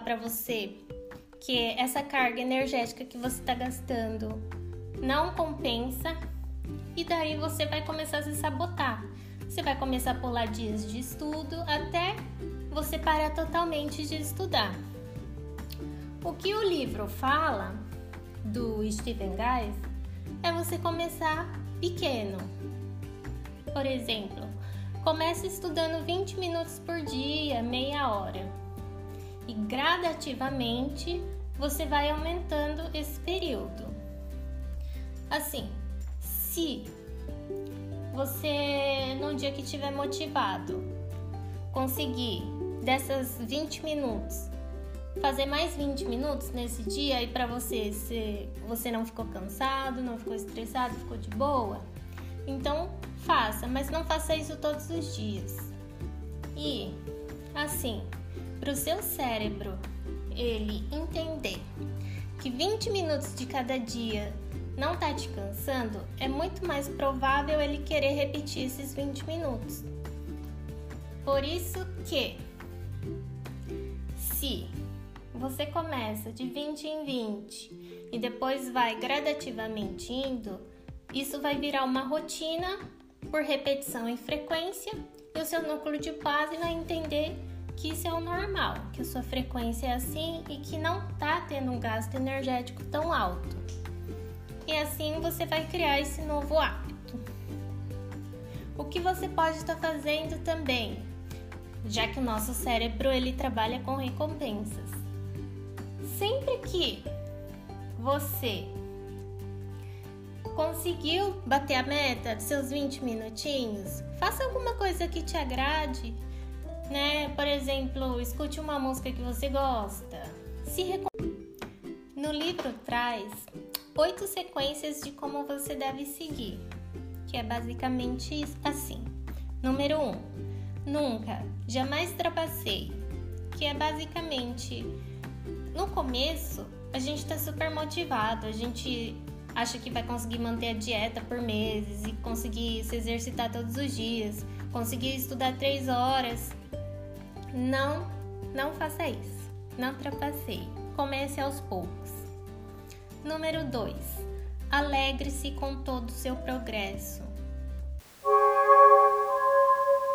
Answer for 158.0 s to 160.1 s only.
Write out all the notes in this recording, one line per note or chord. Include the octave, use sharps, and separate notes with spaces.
G#4 C#5 G5 C#6
C#5 C6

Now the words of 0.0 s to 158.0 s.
para você que essa carga energética que você está gastando não compensa e daí você vai começar a se sabotar. Você vai começar a pular dias de estudo até você parar totalmente de estudar. O que o livro fala do Stephen Guys é você começar pequeno. Por exemplo, comece estudando 20 minutos por dia, meia hora. E gradativamente você vai aumentando esse período. Assim, se você, no dia que estiver motivado, conseguir dessas 20 minutos, fazer mais 20 minutos nesse dia e para você se você não ficou cansado, não ficou estressado, ficou de boa, então faça, mas não faça isso todos os dias. E assim, para o seu cérebro ele entender que 20 minutos de cada dia não está te cansando, é muito mais provável ele querer repetir esses 20 minutos. Por isso que, se você começa de 20 em 20 e depois vai gradativamente indo, isso vai virar uma rotina por repetição e frequência, e o seu núcleo de base vai entender que isso é o normal, que a sua frequência é assim e que não está tendo um gasto energético tão alto e assim você vai criar esse novo hábito. O que você pode estar fazendo também, já que o nosso cérebro ele trabalha com recompensas. Sempre que você conseguiu bater a meta de seus 20 minutinhos, faça alguma coisa que te agrade, né? Por exemplo, escute uma música que você gosta. Se No livro traz oito sequências de como você deve seguir, que é basicamente assim. Número 1. Um, nunca, jamais trapacei, que é basicamente no começo a gente está super motivado, a gente acha que vai conseguir manter a dieta por meses e conseguir se exercitar todos os dias, conseguir estudar três horas. Não, não faça isso. Não trapaceie. Comece aos poucos. Número 2. Alegre-se com todo o seu progresso.